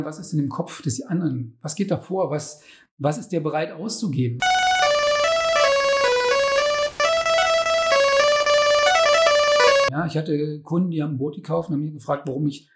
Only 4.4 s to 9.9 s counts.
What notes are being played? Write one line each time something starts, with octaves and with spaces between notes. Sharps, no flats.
F#5
D5
E5
D5
C#5
B4
C#5
D5
D5
E5
E5
F#5
E5
E5
C#5
D5
D5
F#5
E5
D5
E5
D5
B4
C#5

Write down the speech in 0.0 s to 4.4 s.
Was ist in dem Kopf des anderen? Was geht da vor? Was, was ist der bereit auszugeben?